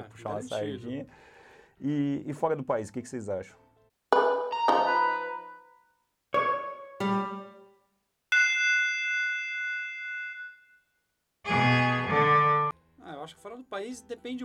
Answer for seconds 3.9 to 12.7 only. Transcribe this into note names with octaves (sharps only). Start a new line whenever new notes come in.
B4
A#5
F3 D#4
B4
C#5
G3
F#6 C7 E7
B2 G#4
D3